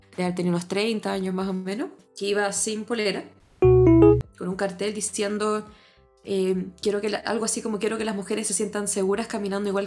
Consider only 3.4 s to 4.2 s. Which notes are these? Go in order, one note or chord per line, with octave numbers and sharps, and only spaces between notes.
C#2 B2 F#4
E4
G#4